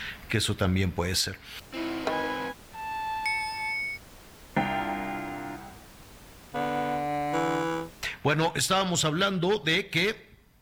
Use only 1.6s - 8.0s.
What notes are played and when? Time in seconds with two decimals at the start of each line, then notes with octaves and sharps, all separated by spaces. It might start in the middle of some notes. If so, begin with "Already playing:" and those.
1.74 C4 D#4 E4
2.07 D#3 B4 G#5
2.76 A5
3.26 C#7
4.57 C2 D4 F4 A#4 G5
6.54 D3 B3
7.33 E3